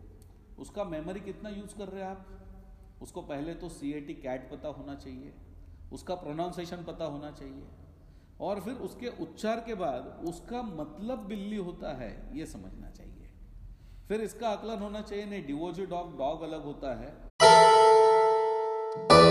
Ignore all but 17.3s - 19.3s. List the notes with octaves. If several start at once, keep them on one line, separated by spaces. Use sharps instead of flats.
A4 A#4 E5 B5
E2 B4 D5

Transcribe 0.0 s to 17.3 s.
उसका मेमोरी कितना यूज़ कर रहे हैं आप? उसको पहले तो सी ए टी कैट पता होना चाहिए, उसका प्रोनाउंसिएशन पता होना चाहिए, और फिर उसके उच्चार के बाद उसका मतलब बिल्ली होता है, ये समझना चाहिए। फिर इसका आकलन होना चाहिए, नहीं डिवोजी डॉग डॉग अलग होता है